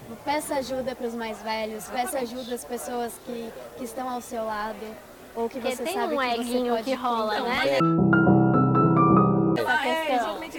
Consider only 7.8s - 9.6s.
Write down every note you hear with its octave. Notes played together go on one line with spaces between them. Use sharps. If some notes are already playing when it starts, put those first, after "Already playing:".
Already playing: E3 E6
C2
F6
C2
C3 E6
E6
E3
D6
C2
D#6